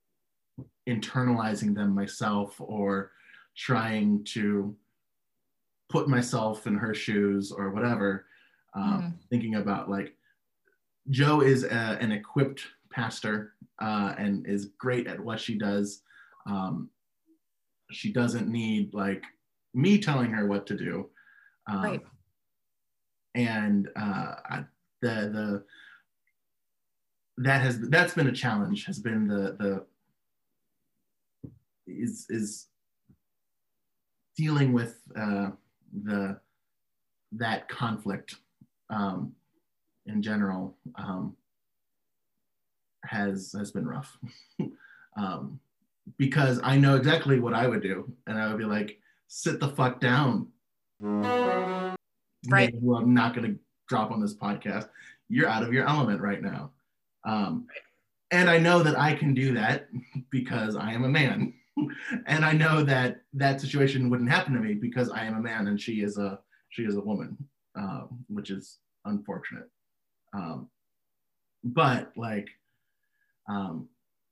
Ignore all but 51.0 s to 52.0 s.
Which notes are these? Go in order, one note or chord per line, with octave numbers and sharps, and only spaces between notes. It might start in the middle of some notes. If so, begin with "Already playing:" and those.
G#2
B3
F#3
F#3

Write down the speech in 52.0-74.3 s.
Right. who I'm not going to drop on this podcast. You're out of your element right now." Um, and I know that I can do that because I am a man, and I know that that situation wouldn't happen to me because I am a man and she is a she is a woman, um, which is unfortunate. Um, but like, um,